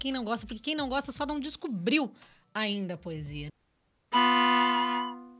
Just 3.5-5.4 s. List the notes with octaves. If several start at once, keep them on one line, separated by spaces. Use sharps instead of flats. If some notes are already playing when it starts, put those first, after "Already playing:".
B3 F4 B5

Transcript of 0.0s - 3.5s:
quem não gosta, porque quem não gosta só não descobriu ainda a poesia,